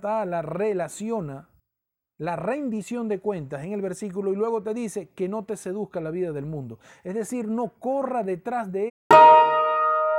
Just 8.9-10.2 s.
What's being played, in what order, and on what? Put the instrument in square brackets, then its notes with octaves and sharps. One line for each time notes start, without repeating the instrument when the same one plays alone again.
[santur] A#4 D#5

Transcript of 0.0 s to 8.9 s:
ta'ala relaciona la rendición de cuentas en el versículo y luego te dice que no te seduzca la vida del mundo. Es decir, no corra detrás de